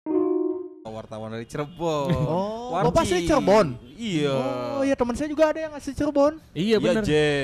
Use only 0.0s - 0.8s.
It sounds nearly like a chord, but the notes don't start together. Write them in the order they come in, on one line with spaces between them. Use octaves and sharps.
D#4 F#4 F4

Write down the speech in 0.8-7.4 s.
wartawan dari Cirebon. Oh, Warji. Bapak asli Cirebon? Iya. Oh iya teman saya juga ada yang asli Cirebon. Iya benar. J.